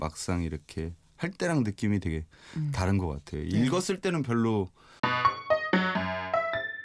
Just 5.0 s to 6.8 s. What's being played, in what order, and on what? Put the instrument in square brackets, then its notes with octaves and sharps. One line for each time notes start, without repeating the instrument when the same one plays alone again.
[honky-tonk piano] B2
C#6
D#5
F#3
F#2
E5
A6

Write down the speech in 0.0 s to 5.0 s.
막상 이렇게 할 때랑 느낌이 되게 음. 다른 것 같아요. 읽었을 때는 별로